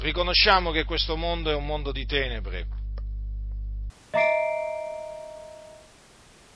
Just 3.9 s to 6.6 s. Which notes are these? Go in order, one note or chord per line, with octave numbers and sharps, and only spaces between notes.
D#5 E5 A#5 D6 C7 D7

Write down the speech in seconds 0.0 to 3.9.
riconosciamo che questo mondo è un mondo di tenebre,